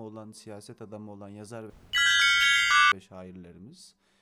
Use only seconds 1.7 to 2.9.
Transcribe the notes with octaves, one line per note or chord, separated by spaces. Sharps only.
F6 G#6 B6 F#7
G6 G#6
F6 C#7
G#6 C#7 F7 G7
C7
D6 F#6 G#6